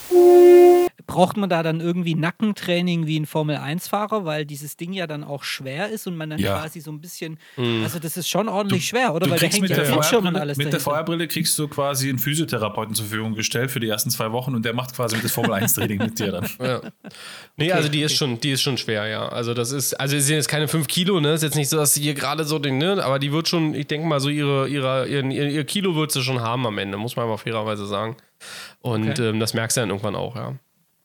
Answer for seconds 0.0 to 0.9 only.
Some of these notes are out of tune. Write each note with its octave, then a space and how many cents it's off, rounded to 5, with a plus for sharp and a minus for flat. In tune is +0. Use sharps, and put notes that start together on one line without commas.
C#4 +35 F4 +25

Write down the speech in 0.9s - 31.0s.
braucht man da dann irgendwie Nackentraining wie ein Formel-1-Fahrer, weil dieses Ding ja dann auch schwer ist und man dann ja. quasi so ein bisschen, mhm. also das ist schon ordentlich du, schwer, oder? weil der hängt ja Fallschirm und alles Mit dahinter. der Feuerbrille kriegst du quasi einen Physiotherapeuten zur Verfügung gestellt für die ersten zwei Wochen und der macht quasi das Formel-1-Training mit dir dann. Ja. Nee, okay, also die okay. ist schon, die ist schon schwer, ja. Also das ist, also es sind jetzt keine 5 Kilo, ne? Ist jetzt nicht so, dass sie hier gerade so den, ne? Aber die wird schon, ich denke mal, so ihre, ihre, ihr, ihr Kilo wird sie schon haben am Ende, muss man aber fairerweise sagen. Und okay. ähm, das merkst du dann irgendwann auch, ja.